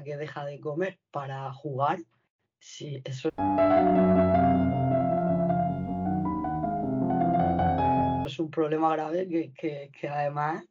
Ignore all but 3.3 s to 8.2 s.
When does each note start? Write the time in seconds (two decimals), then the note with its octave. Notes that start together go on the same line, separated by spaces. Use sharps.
3.38 G2 G#5
3.58 G2 E5
3.70 F#5
3.76 F#3 F5
3.95 F#2 E5
4.15 F#2 E5
4.34 C3 F5
4.53 F1
4.72 C3
4.91 F3 E5
5.00 F5
5.09 F3 E5
5.17 F5
5.27 C#3 E5
5.49 F#1 F5
5.68 F#2
5.87 F#2
6.06 D#3 F#5
6.25 D#2 B5
6.44 D#3 F#5
6.63 G#3 F5
6.83 C3
7.02 F3
7.10 F#5
7.20 E3 F5
7.33 F5
7.39 F2 F#5
7.59 F2 F#5
7.78 C3 G#5
7.97 F2